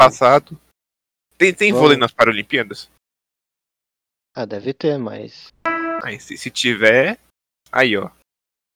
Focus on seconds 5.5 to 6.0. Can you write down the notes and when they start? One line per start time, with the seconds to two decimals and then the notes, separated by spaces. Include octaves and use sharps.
5.66 E4